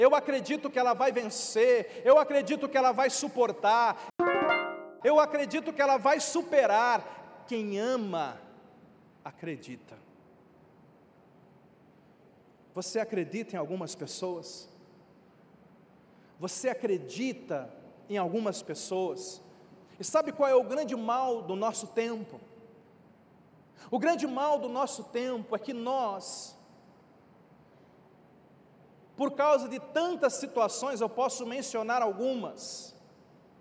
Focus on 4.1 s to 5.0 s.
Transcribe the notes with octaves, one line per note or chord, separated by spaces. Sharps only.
F4
C#5
G4
D#4
F5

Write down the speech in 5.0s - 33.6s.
Eu acredito que ela vai superar. Quem ama, acredita. Você acredita em algumas pessoas? Você acredita em algumas pessoas? E sabe qual é o grande mal do nosso tempo? O grande mal do nosso tempo é que nós, por causa de tantas situações, eu posso mencionar algumas,